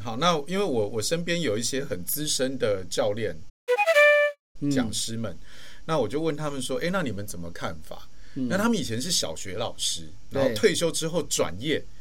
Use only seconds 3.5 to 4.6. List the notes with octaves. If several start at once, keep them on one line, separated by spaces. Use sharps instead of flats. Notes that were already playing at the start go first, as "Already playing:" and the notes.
B4
G#5
E5
D5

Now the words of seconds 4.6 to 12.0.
讲师们。那我就问他们说：“哎，那你们怎么看法？”那他们以前是小学老师，然后退休之后转业，